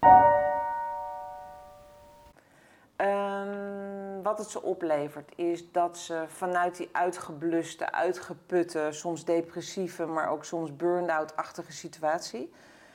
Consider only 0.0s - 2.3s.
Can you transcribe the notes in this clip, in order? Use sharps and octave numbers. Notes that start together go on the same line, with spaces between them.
D5 F#5 A#5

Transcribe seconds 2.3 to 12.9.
Um, wat het ze oplevert is dat ze vanuit die uitgebluste, uitgeputte, soms depressieve, maar ook soms burn-out-achtige situatie